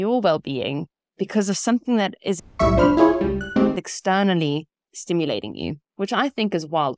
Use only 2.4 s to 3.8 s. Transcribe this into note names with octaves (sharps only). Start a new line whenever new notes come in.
B1 A2 G3 E5 C#6
C2 F3 D4 C5 B5 F6
E4 F4 G#4 C#5
C#2 G3
F#6
D#3 G#3 A3 C4 G4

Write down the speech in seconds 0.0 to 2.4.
your well-being because of something that is